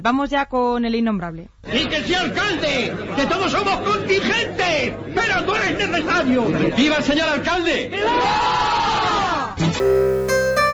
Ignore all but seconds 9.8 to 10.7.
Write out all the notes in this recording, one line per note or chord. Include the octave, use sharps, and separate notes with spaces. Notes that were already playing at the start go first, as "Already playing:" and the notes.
Already playing: C2 C3 G3
C5
D5